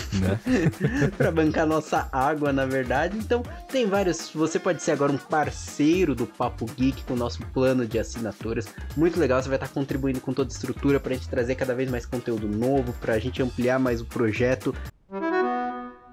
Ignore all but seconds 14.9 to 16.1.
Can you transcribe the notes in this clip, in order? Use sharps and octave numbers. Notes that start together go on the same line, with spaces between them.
G3
E4
F#4
B3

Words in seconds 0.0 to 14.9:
Né? para bancar nossa água, na verdade. Então, tem vários. Você pode ser agora um parceiro do Papo Geek com o nosso plano de assinaturas. Muito legal, você vai estar contribuindo com toda a estrutura para a gente trazer cada vez mais conteúdo novo, para a gente ampliar mais o projeto projeto,